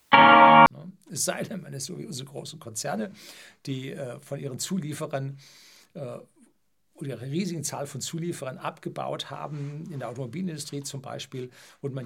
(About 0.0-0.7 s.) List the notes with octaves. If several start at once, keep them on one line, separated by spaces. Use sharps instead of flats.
D#3 A#3 C#4 A#4